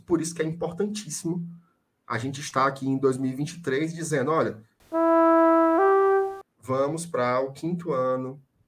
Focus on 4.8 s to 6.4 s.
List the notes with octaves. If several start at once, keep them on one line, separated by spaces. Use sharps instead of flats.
E4
G4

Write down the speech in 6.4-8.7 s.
vamos para o quinto ano